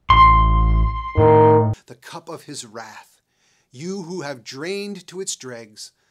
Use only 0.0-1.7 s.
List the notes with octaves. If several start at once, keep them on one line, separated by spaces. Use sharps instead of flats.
A1 C6
A2 D#3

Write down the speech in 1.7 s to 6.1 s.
the cup of his wrath, you who have drained to its dregs